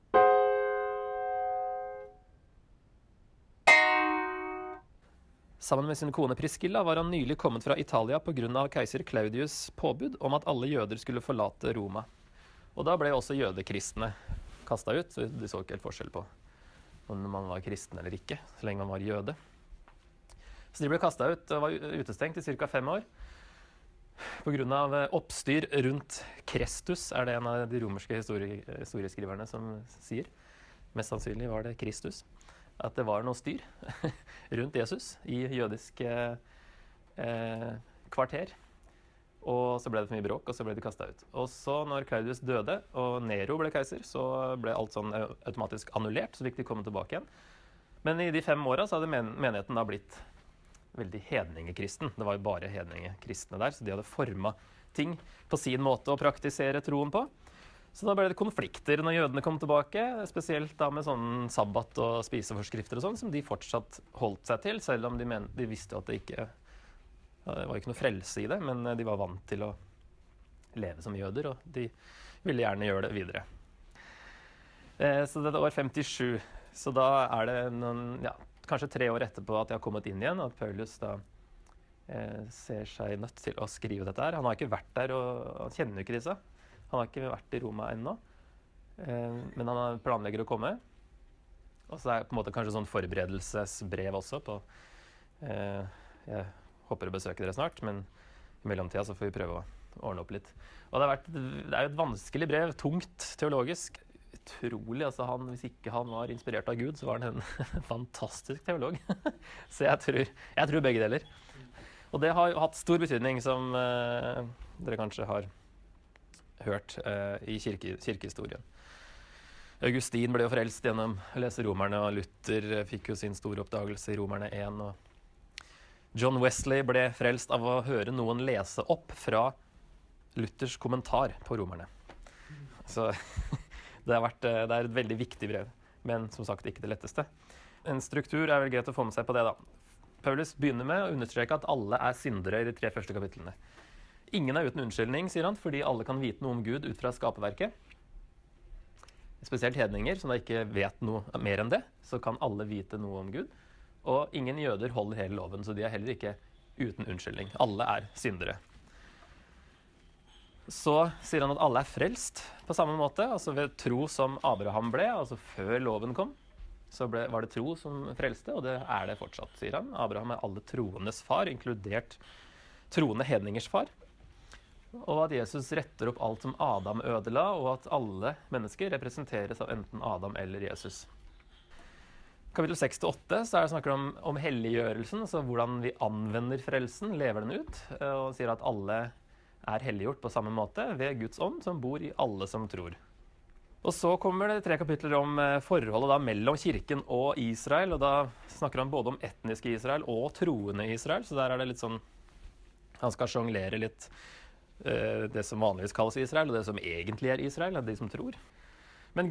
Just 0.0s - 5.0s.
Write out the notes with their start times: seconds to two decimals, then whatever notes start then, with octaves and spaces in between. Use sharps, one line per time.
0.14 G#4 C5 F#5
3.67 D#4 F#4 A#5 C6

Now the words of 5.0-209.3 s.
Sammen med sin kone Priscilla var han nylig kommet fra Italia pga. keiser Claudius' påbud om at alle jøder skulle forlate Roma. Og da ble også jødekristne kasta ut. så De så ikke helt forskjell på om man var kristen eller ikke, så lenge man var jøde. Så de ble kasta ut og var utestengt i ca. fem år. Pga. Eh, oppstyr rundt Krestus, er det en av de romerske historieskriverne som sier. Mest sannsynlig var det Kristus. At det var noe styr rundt Jesus i jødiske eh, kvarter. Og så ble det for mye bråk, og så ble de kasta ut. Og så, når Claudius døde og Nero ble keiser, så ble alt sånn automatisk annullert. Så fikk de komme tilbake igjen. Men i de fem åra så hadde menigheten da blitt veldig hedningekristen. Det var jo bare hedningekristne der, så de hadde forma ting på sin måte å praktisere troen på. Så da ble det konflikter når jødene kom tilbake, spesielt da med sånn sabbat og spiseforskrifter og sånn, som de fortsatt holdt seg til, selv om de, de visste at det ikke det var ikke noe frelse i det, men de var vant til å leve som jøder, og de ville gjerne gjøre det videre. Eh, så det er år 57. Så da er det noen, ja, kanskje tre år etterpå at de har kommet inn igjen, at Paulus da eh, ser seg nødt til å skrive dette her. Han har ikke vært der, og han kjenner jo ikke disse. Han har ikke vært i Roma ennå, eh, men han planlegger å komme. Og så er det på en måte kanskje sånn forberedelsesbrev også på eh, Jeg håper å besøke dere snart, men i mellomtida så får vi prøve å ordne opp litt. Og det, vært, det er jo et vanskelig brev, tungt teologisk. Utrolig. altså han, Hvis ikke han var inspirert av Gud, så var han en fantastisk teolog. så jeg tror, jeg tror, begge deler. Og det har jo hatt stor betydning, som eh, dere kanskje har hørt eh, i kirke, kirkehistorien. Augustin ble jo frelst gjennom å lese Romerne, og Luther fikk jo sin store oppdagelse i Romerne 1. og John Wesley ble frelst av å høre noen lese opp fra Luthers kommentar på romerne. Så det, vært, eh, det, er et veldig viktig brev, men som sagt ikke det letteste. En struktur er vel greit å få med seg på det, da. Paulus begynner med å understreke at alle er syndere i de tre første kapitlene. Ingen er uten unnskyldning, sier han, fordi alle kan vite noe om Gud ut fra skaperverket. Spesielt hedninger, som da ikke vet noe mer enn det. Så kan alle vite noe om Gud. Og ingen jøder holder hele loven, så de er heller ikke uten unnskyldning. Alle er syndere. Så sier han at alle er frelst på samme måte, altså ved tro som Abraham ble, altså før loven kom. Så ble, var det tro som frelste, og det er det fortsatt, sier han. Abraham er alle troendes far, inkludert troende hedningers far. Og at Jesus retter opp alt som Adam ødela, og at alle mennesker representeres av enten Adam eller Jesus kapittel 6-8 så er det snakker om, om helliggjørelsen, altså hvordan vi anvender frelsen, lever den ut, eh, og sier at alle er helliggjort på samme måte ved Guds ånd, som bor i alle som tror. Og Så kommer det tre kapitler om eh, forholdet da mellom kirken og Israel. og Da snakker han både om etniske Israel og troende Israel. Så der er det litt sånn Han skal sjonglere litt uh, det som vanligvis kalles Israel, og det som egentlig er Israel, de som tror. Men